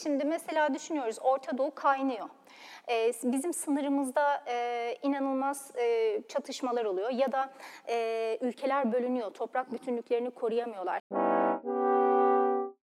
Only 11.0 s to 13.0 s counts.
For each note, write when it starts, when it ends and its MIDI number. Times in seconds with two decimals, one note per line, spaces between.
11.12 11.52 55
11.12 11.52 59
11.12 11.52 61
11.12 11.52 63
11.12 11.52 64
11.65 12.65 59
11.65 12.65 61
11.65 12.65 67